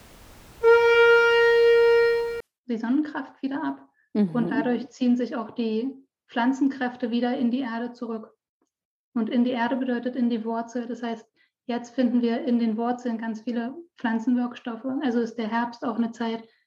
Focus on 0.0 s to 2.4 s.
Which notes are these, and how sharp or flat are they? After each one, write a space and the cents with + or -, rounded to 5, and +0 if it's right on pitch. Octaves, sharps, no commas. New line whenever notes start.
A#4 +5